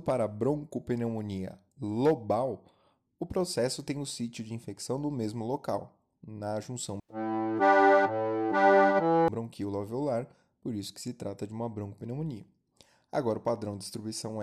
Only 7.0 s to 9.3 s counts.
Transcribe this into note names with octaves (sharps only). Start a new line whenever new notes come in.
A2
G3 D4 G4
A2
G3 D4 G4
E3